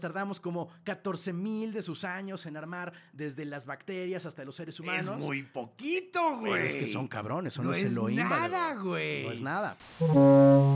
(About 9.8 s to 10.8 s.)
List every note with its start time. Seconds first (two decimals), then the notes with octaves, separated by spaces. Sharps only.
10.01 E3
10.08 D#3
10.15 C#3 C#4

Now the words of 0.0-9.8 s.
tardamos como 14 mil de sus años en armar desde las bacterias hasta los seres humanos. Es muy poquito, güey. Pero es que son cabrones, son no los es Elohim, nada, güey. No es nada,